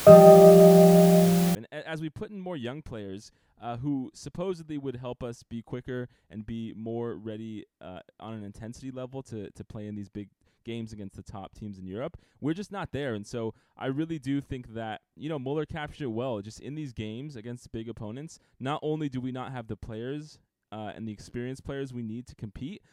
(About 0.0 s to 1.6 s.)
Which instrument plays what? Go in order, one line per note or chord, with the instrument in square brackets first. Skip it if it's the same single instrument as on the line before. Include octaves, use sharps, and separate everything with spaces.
[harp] F3 G3 [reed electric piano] D#5